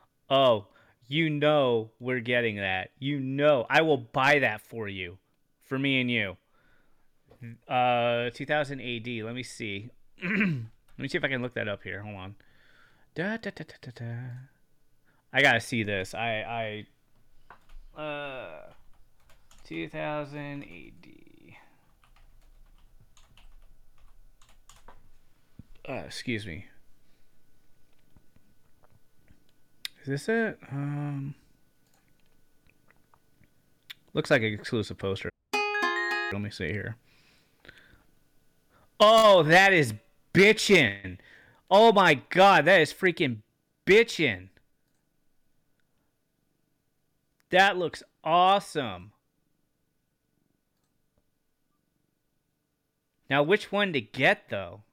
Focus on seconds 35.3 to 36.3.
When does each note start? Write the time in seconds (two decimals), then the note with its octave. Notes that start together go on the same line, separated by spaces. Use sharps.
35.53 G#4
35.74 G#6
35.82 F4
35.96 A#6
36.11 G#4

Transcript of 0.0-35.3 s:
Oh, you know we're getting that. You know. I will buy that for you. For me and you. Uh, 2000 AD. Let me see. Let me see if I can look that up here. Hold on. Da, da, da, da, da. I gotta see this. I, I, uh, 2000 AD. Uh, excuse me. Is this it? Um, looks like an exclusive poster.